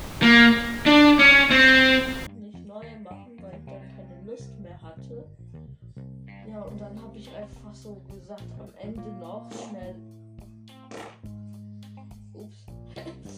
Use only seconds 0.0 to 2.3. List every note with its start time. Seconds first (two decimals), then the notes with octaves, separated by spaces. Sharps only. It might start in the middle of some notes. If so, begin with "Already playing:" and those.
0.22 A#3
0.86 D4
1.19 C#4
1.51 C4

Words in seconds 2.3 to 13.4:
nicht neu machen, weil ich dann keine Lust mehr hatte. Ja, und dann habe ich einfach so gesagt, am Ende noch schnell. Ups.